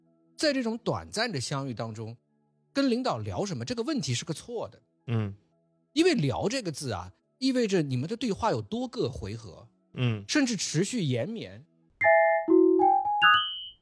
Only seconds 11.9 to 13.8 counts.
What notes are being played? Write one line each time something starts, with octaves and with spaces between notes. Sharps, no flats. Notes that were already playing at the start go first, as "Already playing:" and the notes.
E5 G#5 A6 A#6 C7
E4 F#4
G5 G#5
G#5
D#6 E6 F#6 G#6 F7
F#7 G7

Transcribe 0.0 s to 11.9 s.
在这种短暂的相遇当中，跟领导聊什么这个问题是个错的，嗯因为“聊”这个字啊，意味着你们的对话有多个回合，嗯甚至持续延绵，